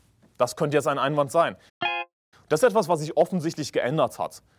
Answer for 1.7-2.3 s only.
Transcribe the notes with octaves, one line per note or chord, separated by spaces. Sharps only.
F4 C5 G#5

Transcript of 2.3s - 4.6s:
Das ist etwas, was sich offensichtlich geändert hat.